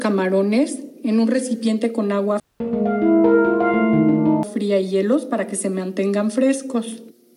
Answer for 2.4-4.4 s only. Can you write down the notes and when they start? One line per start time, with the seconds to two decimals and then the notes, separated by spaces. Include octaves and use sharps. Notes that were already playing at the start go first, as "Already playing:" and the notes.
2.60 A#3
2.73 G#3
2.85 F5
3.02 E4
3.24 A#4
3.45 F4
3.60 F5
3.74 A3
3.93 D#3
4.08 D4
4.25 D#4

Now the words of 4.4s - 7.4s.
fría y hielos para que se mantengan frescos.